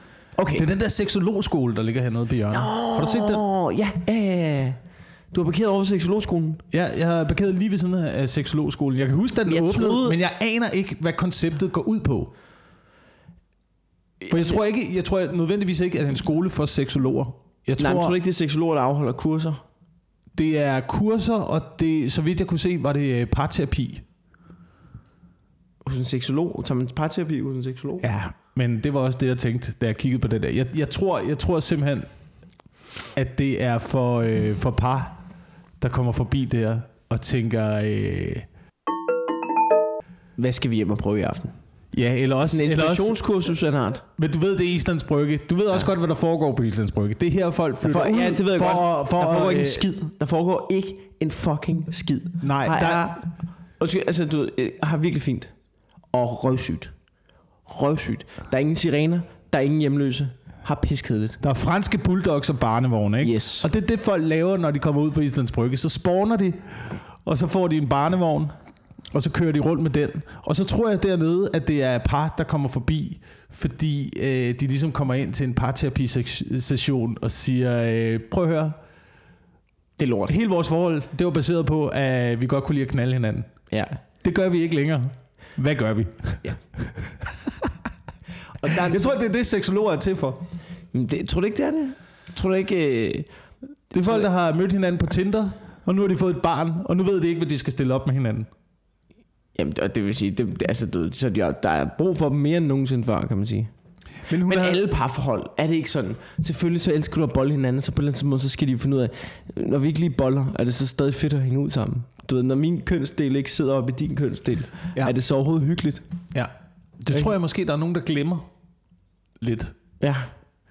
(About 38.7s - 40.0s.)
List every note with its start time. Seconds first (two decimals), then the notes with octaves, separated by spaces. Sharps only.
38.87 E4 C#6
39.08 B4
39.28 E4 C6
39.43 A#5
39.49 E4
39.56 A5
39.70 A4 D#5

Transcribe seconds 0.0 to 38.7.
okay. Det er den der seksologskole, der ligger hernede på hjørnet. Har du set den? Ja, ja, ja, ja. Du har parkeret over ved seksologskolen. Ja, jeg har parkeret lige ved siden af seksologskolen. Jeg kan huske, da den Jeg åbnede, troede- men jeg aner ikke, hvad konceptet går ud på. For jeg tror ikke, jeg tror nødvendigvis ikke, at en skole for seksologer. Jeg tror, Nej, men tror du ikke, det er seksologer, der afholder kurser? det er kurser, og det, så vidt jeg kunne se, var det øh, parterapi. Hos en seksolog? Tager man parterapi hos en seksolog? Ja, men det var også det, jeg tænkte, da jeg kiggede på det der. Jeg, jeg, tror, jeg tror simpelthen, at det er for, øh, for par, der kommer forbi der og tænker... Øh,